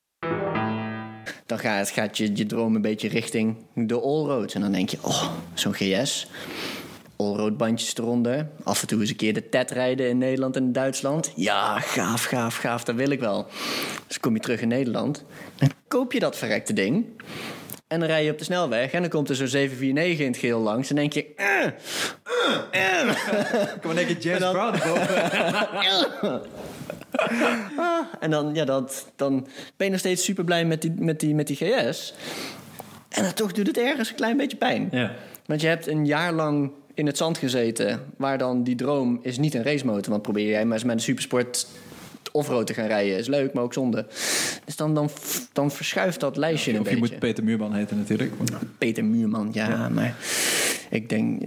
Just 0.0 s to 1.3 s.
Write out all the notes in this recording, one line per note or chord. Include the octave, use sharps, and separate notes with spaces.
E3
G#2
G3
D#3
A2